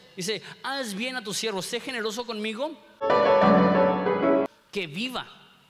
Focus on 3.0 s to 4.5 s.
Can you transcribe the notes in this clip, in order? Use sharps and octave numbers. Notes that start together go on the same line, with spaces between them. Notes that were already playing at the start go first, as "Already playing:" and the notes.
Already playing: A4 C#5
B4 D5
A4 C#5
F#2 D3 F#3 A3 B4 D5
B4 D5
A4 C#5
G#4 B4
C#4 E4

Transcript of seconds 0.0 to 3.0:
Dice, haz bien a tu siervo, sé generoso conmigo,